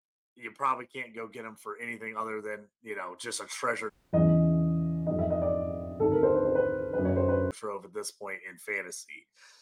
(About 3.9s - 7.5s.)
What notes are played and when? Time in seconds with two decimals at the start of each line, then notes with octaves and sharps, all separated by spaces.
4.13 E2 C#3 E3 D#5
5.06 F2 C3 D#3 D#5
5.19 E5
5.30 D#5
5.42 D5
6.00 D2 C3 D#3 A4
6.12 A#4
6.23 C5
6.35 B4
6.45 C5
6.55 B4
6.93 F#2 D3 B4
7.05 C#5
7.16 C5
7.28 B4